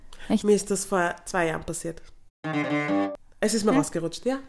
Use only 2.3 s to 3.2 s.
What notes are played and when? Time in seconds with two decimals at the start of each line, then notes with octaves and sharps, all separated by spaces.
2.44 D#3
2.53 D3
2.64 C3
2.70 D3
2.88 G2